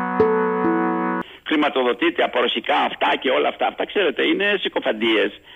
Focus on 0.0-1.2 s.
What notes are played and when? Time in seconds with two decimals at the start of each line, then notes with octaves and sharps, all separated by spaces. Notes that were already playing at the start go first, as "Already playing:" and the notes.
Already playing: F#3 B3
0.20 A4
0.64 E4